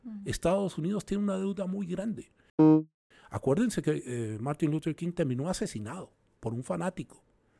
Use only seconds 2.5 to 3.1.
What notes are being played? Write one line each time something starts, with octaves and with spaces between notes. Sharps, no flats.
D#3